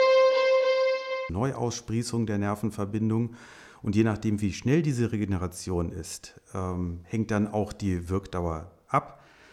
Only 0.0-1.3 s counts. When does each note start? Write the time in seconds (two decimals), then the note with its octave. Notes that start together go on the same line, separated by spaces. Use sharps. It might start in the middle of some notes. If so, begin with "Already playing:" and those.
Already playing: C5
0.34 C5
0.63 C5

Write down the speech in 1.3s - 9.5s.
Neuaussprießung der Nervenverbindung. Und je nachdem, wie schnell diese Regeneration ist, ähm, hängt dann auch die Wirkdauer ab.